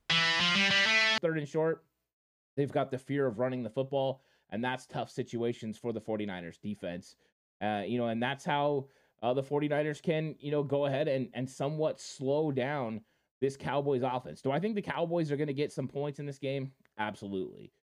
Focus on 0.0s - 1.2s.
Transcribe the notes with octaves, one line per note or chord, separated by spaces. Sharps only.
E3
F3
G3
G3
A3